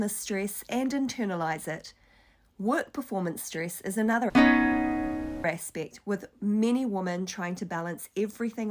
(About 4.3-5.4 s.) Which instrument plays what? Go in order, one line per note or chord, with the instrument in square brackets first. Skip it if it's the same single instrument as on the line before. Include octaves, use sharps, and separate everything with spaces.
[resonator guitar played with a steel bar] B3 C#4 D#4 C#5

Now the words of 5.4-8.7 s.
aspect, with many women trying to balance everything